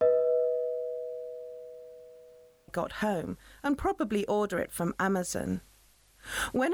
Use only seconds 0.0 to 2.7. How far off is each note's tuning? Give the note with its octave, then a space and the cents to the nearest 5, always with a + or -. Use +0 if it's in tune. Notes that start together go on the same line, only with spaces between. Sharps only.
B4 -10 D#5 +30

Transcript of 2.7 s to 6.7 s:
got home and probably order it from Amazon. When